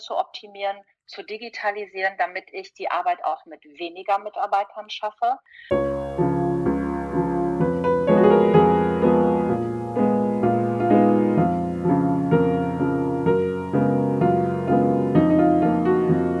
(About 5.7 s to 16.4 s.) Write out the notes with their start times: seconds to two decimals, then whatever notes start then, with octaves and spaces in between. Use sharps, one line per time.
5.71 C#2 C#5
6.18 C#3 F3
6.66 C#2
7.13 C#3 F3
7.60 F2 B4
7.84 B4
8.07 F3 G#3 B3 C#5
8.17 F#4
8.23 G#4
8.30 A#4
8.54 F2 G#4
9.02 F3 G#3 B3
9.49 A#2
9.96 G#3 B3
10.43 A#2 F4
10.80 F4
10.90 G#3 B3 D#4
11.37 F2 F4
11.84 C#3 F3
12.31 F2 A#4
12.79 C#3 F3
13.26 F#2 A#4
13.73 C#3 G#3 B3
14.21 F#2 F4
14.67 C#3 G#3 B3 F4
15.15 F2 D#4
15.30 D#4
15.39 F4
15.62 F3 A#3 F4
15.85 F#4
16.09 F2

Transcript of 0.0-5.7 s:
zu optimieren, zu digitalisieren, damit ich die Arbeit auch mit weniger Mitarbeitern schaffe.